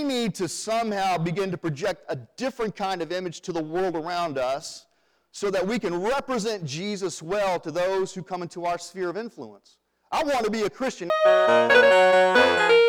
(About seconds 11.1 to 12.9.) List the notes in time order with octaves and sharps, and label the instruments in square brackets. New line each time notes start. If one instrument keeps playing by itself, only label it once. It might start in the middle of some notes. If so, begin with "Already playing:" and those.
Already playing: [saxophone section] D#5
F#3
A#2
A#2 C#5
B4
C#5
F#3
F#3
F2 B4
F3 G#4
A#4